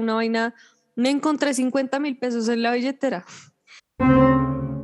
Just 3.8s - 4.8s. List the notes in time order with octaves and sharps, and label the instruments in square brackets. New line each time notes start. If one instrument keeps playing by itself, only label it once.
[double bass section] D2 C#3 C4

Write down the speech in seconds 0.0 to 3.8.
una vaina, me encontré 50 mil pesos en la billetera,